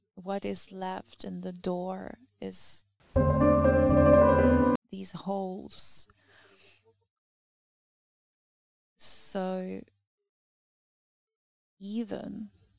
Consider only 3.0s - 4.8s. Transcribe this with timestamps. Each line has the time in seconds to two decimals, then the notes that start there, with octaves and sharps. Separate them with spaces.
3.15 E2 D3 A3 C4 C5
3.30 C5
3.40 D4 D5
3.64 C4 C5
3.89 E2 D3 A3 D5
3.97 C5
4.05 D4 D5
4.13 C5
4.21 B4
4.29 C4 C5
4.39 B3 B4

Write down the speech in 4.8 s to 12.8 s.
these holes. So even